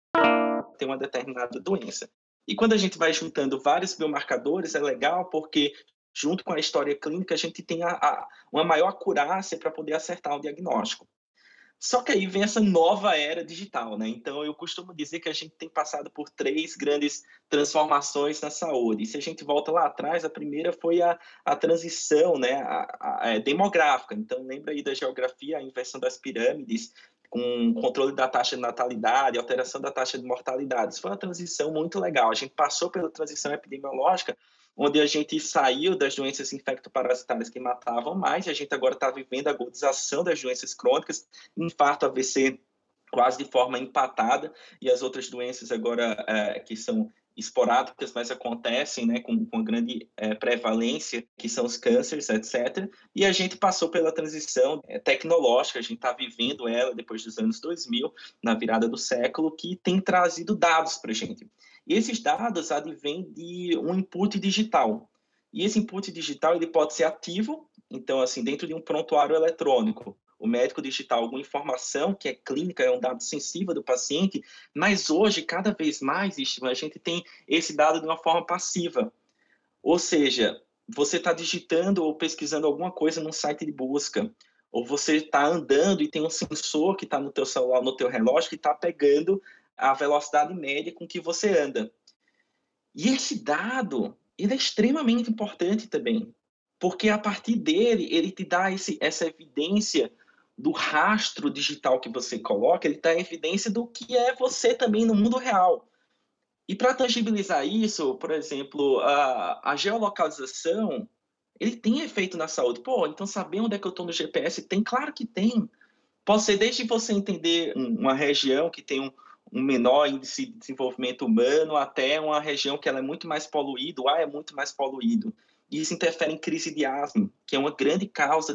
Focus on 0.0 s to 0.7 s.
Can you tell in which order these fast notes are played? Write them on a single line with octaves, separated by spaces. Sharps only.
E4 A#4 D4 A#3